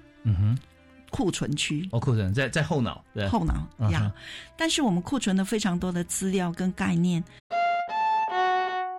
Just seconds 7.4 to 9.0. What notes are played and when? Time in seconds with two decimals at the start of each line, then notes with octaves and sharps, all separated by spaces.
7.51 F5
7.91 A5
8.31 F#4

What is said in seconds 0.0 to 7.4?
嗯哼，库存区。哦，库存在在后脑，对，后脑嗯呀。哼，但是我们库存了非常多的资料跟概念，